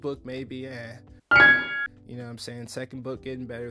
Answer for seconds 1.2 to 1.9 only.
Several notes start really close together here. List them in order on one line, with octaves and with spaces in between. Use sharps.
F6 C#7 G#6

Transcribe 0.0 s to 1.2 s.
book may be, eh,